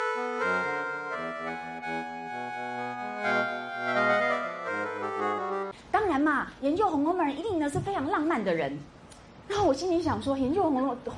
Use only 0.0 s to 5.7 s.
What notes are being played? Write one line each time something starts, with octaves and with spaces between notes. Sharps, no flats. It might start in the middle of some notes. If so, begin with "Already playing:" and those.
Already playing: A4 B4
B3
F#2 A#4 C5
D3
D3
E2 D5 E5
E2
F#5 G#5
E2
E2 F#5 G#5
E2
B2
B2
B3
G#3
B2 F5 G5
B2
B2
E5
G#3 D#5 F5
F#5
B3 F5
D5 E5
F3
G#2 A#4 C5
A4 B4
G#2
G4 A4
G#2
F#4 G#4
G3 F#4
G4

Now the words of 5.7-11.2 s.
当然嘛，研究《红楼梦》人一定呢是非常浪漫的人。然后我心里想说，研究《红楼